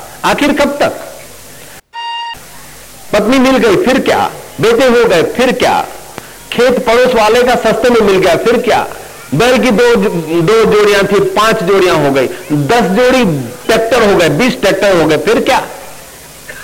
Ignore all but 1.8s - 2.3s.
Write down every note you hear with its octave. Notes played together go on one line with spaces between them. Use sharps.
A#5